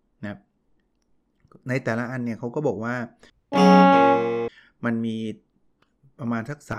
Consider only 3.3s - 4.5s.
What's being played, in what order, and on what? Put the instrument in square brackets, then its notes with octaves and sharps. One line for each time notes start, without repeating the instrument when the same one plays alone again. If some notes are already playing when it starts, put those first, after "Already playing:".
[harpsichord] B1 F#3 G#4 [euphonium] C#4
[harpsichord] A#2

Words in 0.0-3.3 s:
นะครับในแต่ละอันเนี่ยเขาก็บอกว่า